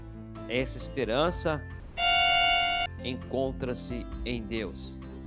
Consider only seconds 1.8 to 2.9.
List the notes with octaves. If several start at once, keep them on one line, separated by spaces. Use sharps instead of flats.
F5 F#5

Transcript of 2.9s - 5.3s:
encontra-se em Deus